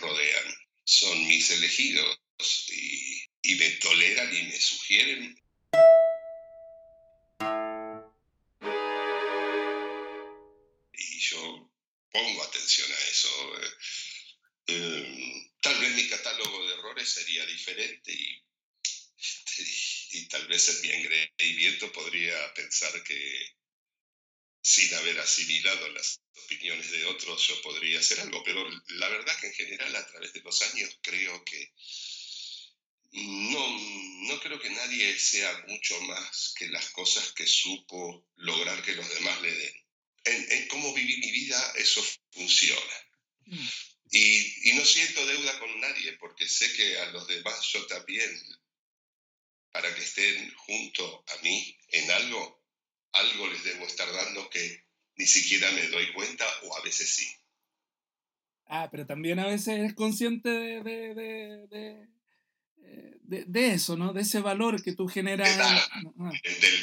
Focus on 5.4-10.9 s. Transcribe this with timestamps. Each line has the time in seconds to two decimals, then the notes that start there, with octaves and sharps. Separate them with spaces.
5.73 E5
7.40 A2
8.62 D#4 G#4 B4 D5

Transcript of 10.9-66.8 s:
y yo pongo atención a eso. Eh, eh, tal vez mi catálogo de errores sería diferente y, tal vez en mi engreimiento podría pensar que sin haber asimilado las opiniones de otros yo podría hacer algo, pero la verdad que en general a través de los años creo que no, no creo que nadie sea mucho más que las cosas que supo lograr que los demás le den en, cómo viví mi vida, eso funciona. Mm. Y, y, no siento deuda con nadie, porque sé que a los demás yo también, para que estén junto a mí en algo, algo les debo estar dando que ni siquiera me doy cuenta o a veces sí. Ah, pero también a veces eres consciente de, de, de, de, de eso, ¿no? De ese valor que tú generas. Del